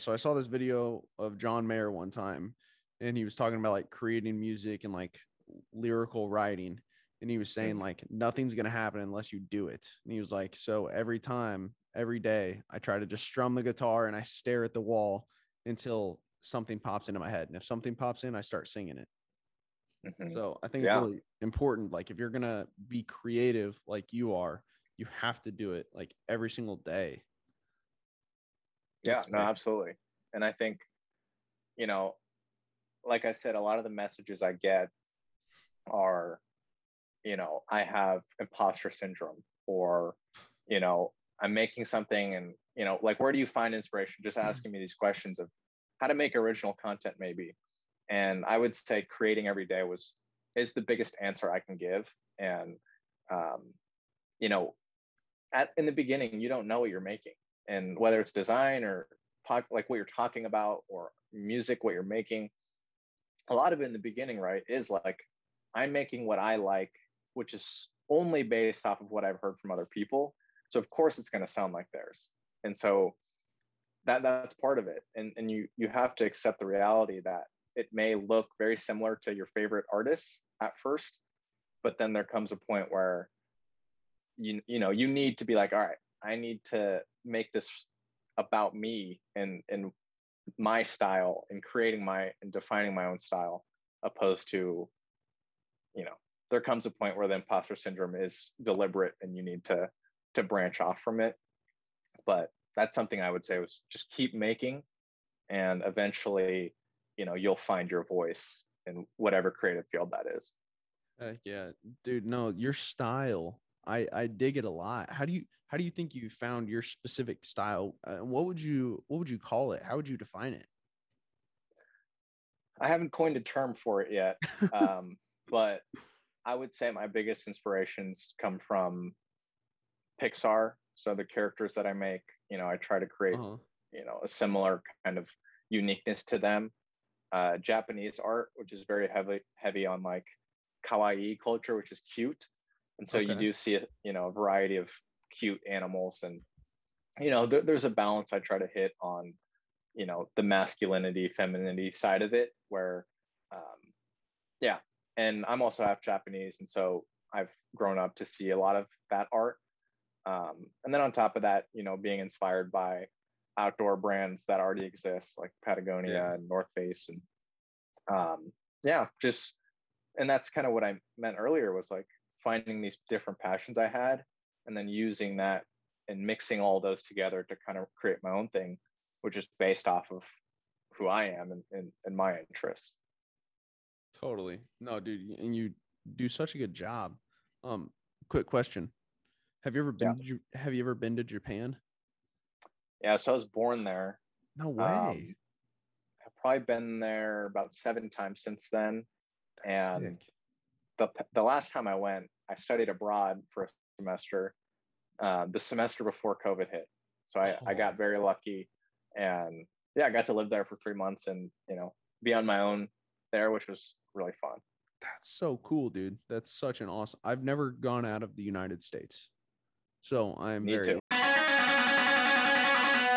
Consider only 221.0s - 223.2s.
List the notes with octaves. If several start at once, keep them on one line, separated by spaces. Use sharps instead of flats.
B3
C#4
D#4
C#4
B3
C#4
B3
C#4
B3
C#4
B3
C#4
B3
C#4
B3
C#4
B3
C#4
B3